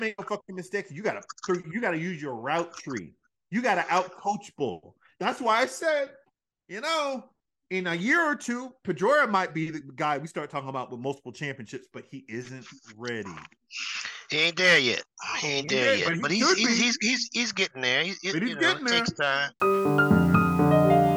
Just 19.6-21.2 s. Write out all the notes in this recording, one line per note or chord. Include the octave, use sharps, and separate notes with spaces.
G3 D#6
D3
F6
F2
F2 D#6
D3
D#5
G3
F5